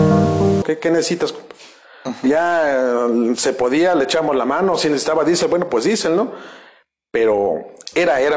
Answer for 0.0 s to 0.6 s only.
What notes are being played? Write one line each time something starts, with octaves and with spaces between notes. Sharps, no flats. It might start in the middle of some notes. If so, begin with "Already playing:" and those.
Already playing: G2 D#3 G3
G2
G2
G3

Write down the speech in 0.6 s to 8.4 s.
¿Qué, qué necesitas? compa? Ya eh, se podía, le echamos la mano, si necesitaba diésel, bueno, pues diésel, ¿no? Pero era, era